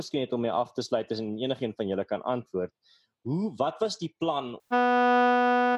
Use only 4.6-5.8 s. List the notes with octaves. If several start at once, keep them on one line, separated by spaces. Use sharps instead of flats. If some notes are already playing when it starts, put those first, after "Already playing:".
B3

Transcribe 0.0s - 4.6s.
miskien net om my af te sluit is en enigiemand van julle kan antwoord. Hoe wat was die plan